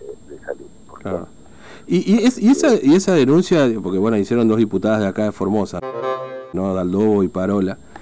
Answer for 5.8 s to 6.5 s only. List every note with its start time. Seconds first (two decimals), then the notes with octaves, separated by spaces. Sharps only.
5.82 C3
5.92 A#2
6.01 C3